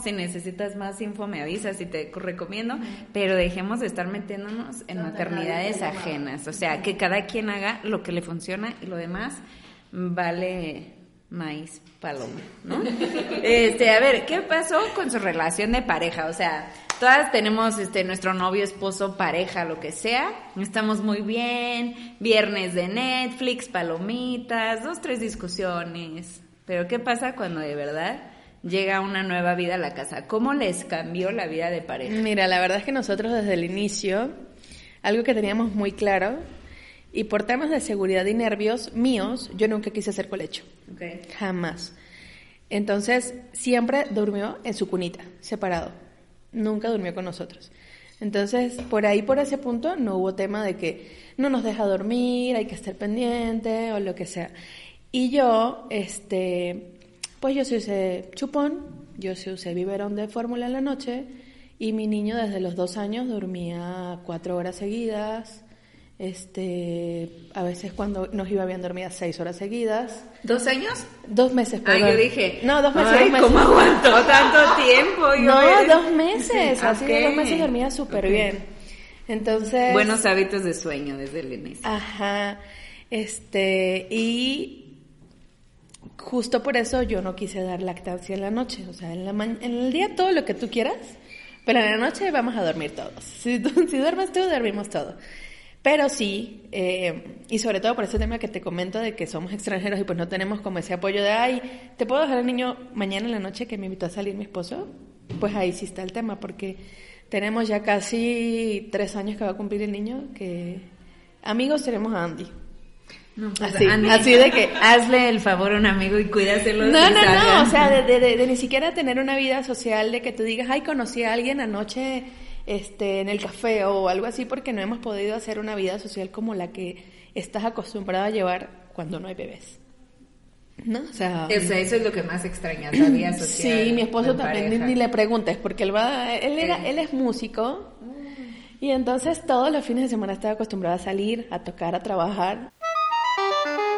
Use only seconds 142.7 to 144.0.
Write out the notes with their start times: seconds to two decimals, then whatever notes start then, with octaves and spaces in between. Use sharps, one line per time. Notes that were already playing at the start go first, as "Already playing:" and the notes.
142.83 E5
142.95 D#6
143.12 A#5
143.24 B5
143.37 G4
143.51 D5
143.65 D4
143.78 G#4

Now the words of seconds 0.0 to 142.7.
Si necesitas más info, me avisas y te recomiendo. Pero dejemos de estar metiéndonos en maternidades ajenas. O sea, que cada quien haga lo que le funciona y lo demás vale maíz paloma, ¿no? Este, a ver, ¿qué pasó con su relación de pareja? O sea, todas tenemos este nuestro novio, esposo, pareja, lo que sea. Estamos muy bien, viernes de Netflix, palomitas, dos, tres discusiones. Pero ¿qué pasa cuando de verdad llega una nueva vida a la casa? ¿Cómo les cambió la vida de pareja? Mira, la verdad es que nosotros desde el inicio, algo que teníamos muy claro y por temas de seguridad y nervios míos, yo nunca quise hacer colecho. Jamás. Entonces, siempre durmió en su cunita, separado. Nunca durmió con nosotros. Entonces, por ahí, por ese punto, no hubo tema de que no nos deja dormir, hay que estar pendiente o lo que sea. Y yo, este, pues yo sí usé chupón, yo sí usé biberón de fórmula en la noche y mi niño desde los dos años dormía cuatro horas seguidas, este, a veces cuando nos iba bien dormidas seis horas seguidas. ¿Dos años? Dos meses, Ah, yo dije. No, dos meses. Ay, dos meses. ¿cómo aguantó tanto tiempo? Yo No, dos meses. Así dos meses dormía súper bien. Entonces. Buenos hábitos de sueño desde el inicio. Ajá. Este, y justo por eso yo no quise dar lactancia en la noche. O sea, en, la ma- en el día todo lo que tú quieras, pero en la noche vamos a dormir todos. Si, si duermes tú, dormimos todos. Pero sí, eh, y sobre todo por ese tema que te comento de que somos extranjeros y pues no tenemos como ese apoyo de, ay, ¿te puedo dejar al niño mañana en la noche que me invitó a salir mi esposo? Pues ahí sí está el tema, porque tenemos ya casi tres años que va a cumplir el niño, que amigos tenemos a Andy. No, pues, Así, Andy, así de que- Hazle el favor a un amigo y cuídaselo. No, no, salgan. no, o sea, de, de- de- de ni siquiera tener una vida social de que tú digas, ay, conocí a alguien anoche este, en el café o algo así, porque no hemos podido hacer una vida social como la que estás acostumbrado a llevar cuando no hay bebés. ¿No? O sea, O sea, eso es lo que más extrañas, la vida social. sí, mi esposo también, ni, pareja. ni le preguntes, porque él va, él era, Sí. él es músico. Y entonces todos los fines de semana estaba acostumbrado a salir, a tocar, a trabajar,